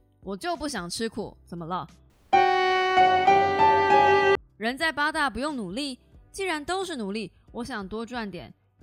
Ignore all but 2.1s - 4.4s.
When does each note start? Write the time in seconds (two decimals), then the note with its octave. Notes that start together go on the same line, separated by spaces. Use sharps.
2.33 F#4 G5
2.97 F#5
3.27 G4 G5
3.59 A5
3.90 G#5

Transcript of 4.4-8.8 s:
人在八大不用努力？既然都是努力，我想多赚点，